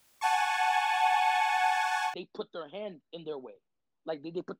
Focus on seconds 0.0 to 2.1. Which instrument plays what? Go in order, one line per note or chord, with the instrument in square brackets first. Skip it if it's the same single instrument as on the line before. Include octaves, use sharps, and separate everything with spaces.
[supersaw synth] F#5 G#5 A5 C#6